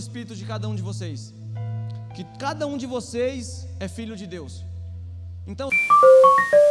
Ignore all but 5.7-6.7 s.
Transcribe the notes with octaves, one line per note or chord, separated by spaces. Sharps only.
D7
D6
C5
C#6
A#6
D5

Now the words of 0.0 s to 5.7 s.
espírito de cada um de vocês. Que cada um de vocês é filho de Deus. Então,